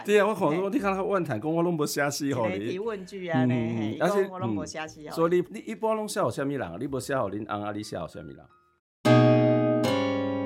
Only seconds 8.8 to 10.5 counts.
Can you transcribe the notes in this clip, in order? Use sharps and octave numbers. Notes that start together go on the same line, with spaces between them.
B2 A#3 D#4 G#4
G#2 G3 C#4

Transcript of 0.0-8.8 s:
对啊，我看说，你看他怨叹，讲我拢无写诗互你。提问句啊，呢，而且我拢无写诗。所以你你一般拢写互虾米人啊？你无写互恁翁啊？你写互虾米人？